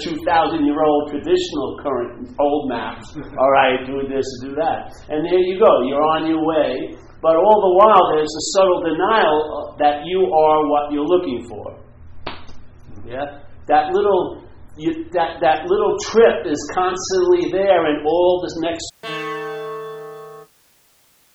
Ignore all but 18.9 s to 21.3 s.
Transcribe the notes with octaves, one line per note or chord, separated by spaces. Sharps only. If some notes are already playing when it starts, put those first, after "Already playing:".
D#3 A3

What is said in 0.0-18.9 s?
2,000 year old traditional current old maps. All right, do this, do that, and there you go. You're on your way. But all the while, there's a subtle denial that you are what you're looking for. Yeah, that little you, that, that little trip is constantly there in all the next